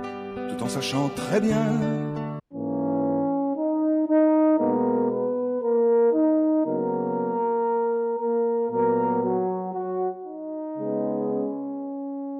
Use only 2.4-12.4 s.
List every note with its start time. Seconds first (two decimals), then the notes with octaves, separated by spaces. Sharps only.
2.53 G#2 E3 A#3 C#4
3.57 D#4
4.07 D#4
4.58 B2 G#3 A#3 B3 A#4
5.11 B3 B4
5.62 A#3 A#4
6.13 D#4
6.64 C#3 F#3 A#3 B3 A#4
8.19 A#3 A#4
8.70 A#2 F#3 A#3 B3 A#4
9.21 F#3 F#4
9.73 F#3 F#4
10.25 D#4
10.76 C#3 G#3 B3
11.28 C#4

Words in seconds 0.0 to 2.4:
tout en sachant très bien